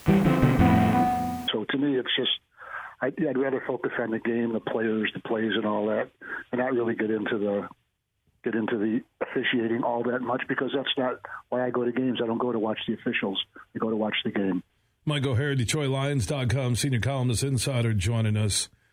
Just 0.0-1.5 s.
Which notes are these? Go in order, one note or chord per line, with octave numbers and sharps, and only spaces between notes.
E3 G3
D3 F3 C4
B2 D3
F2 A2 B3
B3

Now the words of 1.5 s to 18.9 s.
So to me, it's just I'd, I'd rather focus on the game, the players, the plays, and all that, and not really get into the get into the officiating all that much because that's not why I go to games. I don't go to watch the officials. I go to watch the game. Mike O'Hara, DetroitLions.com, senior columnist insider, joining us.